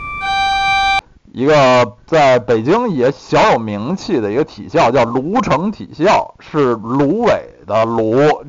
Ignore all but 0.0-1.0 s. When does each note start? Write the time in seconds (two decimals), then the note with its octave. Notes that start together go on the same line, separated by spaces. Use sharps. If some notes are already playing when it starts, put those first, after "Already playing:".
Already playing: D6
0.23 G5
0.54 D6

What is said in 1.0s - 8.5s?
一个在北京也小有名气的一个体校，叫芦城体校，是芦苇的芦。